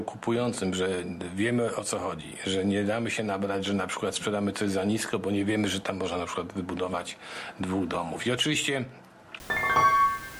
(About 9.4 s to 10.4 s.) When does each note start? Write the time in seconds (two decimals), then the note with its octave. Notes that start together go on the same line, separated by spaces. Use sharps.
9.50 A6
9.57 C7
9.63 C#6
9.70 G6
9.76 C#6